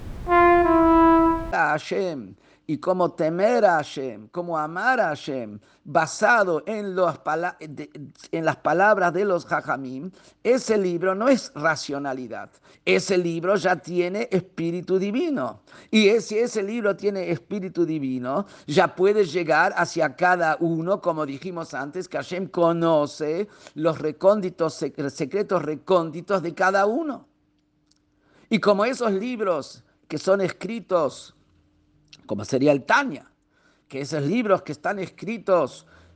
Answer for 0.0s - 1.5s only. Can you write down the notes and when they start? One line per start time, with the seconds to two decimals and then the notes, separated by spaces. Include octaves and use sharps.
0.29 F4
0.64 E4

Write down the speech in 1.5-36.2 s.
a Hashem, y cómo temer a Hashem, cómo amar a Hashem, basado en, las palabras de los Jajamim, ese libro no es racionalidad. Ese libro ya tiene espíritu divino. Y si ese libro tiene espíritu divino, ya puede llegar hacia cada uno, como dijimos antes, que Hashem conoce los recónditos, secretos recónditos de cada uno. Y como esos libros que son escritos como sería el Tania, que esos libros que están escritos